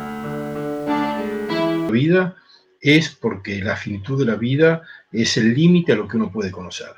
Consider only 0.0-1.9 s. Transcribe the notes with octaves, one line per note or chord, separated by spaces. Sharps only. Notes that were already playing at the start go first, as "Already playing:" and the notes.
Already playing: D2
D3
D3
D2 D4
G#3
E3 E4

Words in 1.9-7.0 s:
vida, es porque la finitud de la vida es el límite a lo que uno puede conocer.